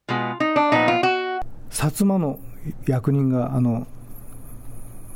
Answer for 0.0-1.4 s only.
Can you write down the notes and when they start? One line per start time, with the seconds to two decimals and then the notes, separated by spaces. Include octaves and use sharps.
0.09 B2 G#3 B3 F4
0.40 D#4
0.56 D4
0.72 A#2 F3 B3 D#4
0.88 F4
1.03 F#4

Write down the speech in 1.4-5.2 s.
薩摩の役人があの